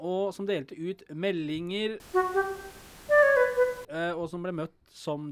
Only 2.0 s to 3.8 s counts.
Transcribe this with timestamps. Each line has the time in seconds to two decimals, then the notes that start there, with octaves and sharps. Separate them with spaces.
2.14 F#4
2.34 G4
3.09 D5
3.23 C#5
3.36 B4
3.56 B4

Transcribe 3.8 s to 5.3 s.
eh, og som ble møtt som